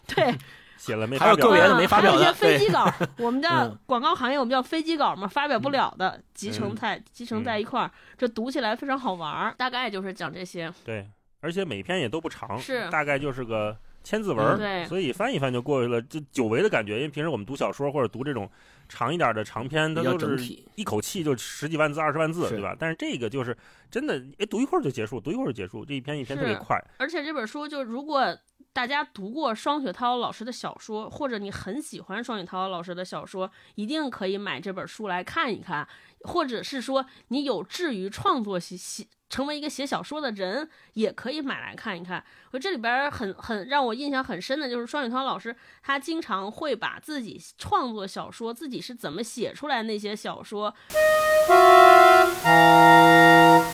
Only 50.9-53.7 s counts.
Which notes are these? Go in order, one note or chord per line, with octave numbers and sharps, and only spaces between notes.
D#5
F4 F#4 E5 F5
E3 F5 A#5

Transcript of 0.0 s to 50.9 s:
对，写了没发表。还有个别的没发表的。飞机稿，我们 叫广告行业，我们叫飞机稿嘛，发表不了的集成在集成在一块儿，这读起来非常好玩儿。大概就是讲这些。对，而且每篇也都不长，是大概就是个。千字文，对，所以翻一翻就过去了，就久违的感觉。因为平时我们读小说或者读这种长一点的长篇，它都是一口气就十几万字、二十万字，对吧？但是这个就是真的，哎，读一会儿就结束，读一会儿就结束，这一篇一篇特别快。而且这本书就如果大家读过双雪涛老师的小说，或者你很喜欢双雪涛老师的小说，一定可以买这本书来看一看，或者是说你有志于创作写写。成为一个写小说的人，也可以买来看一看。我这里边很很让我印象很深的就是双雪涛老师，他经常会把自己创作小说、自己是怎么写出来那些小说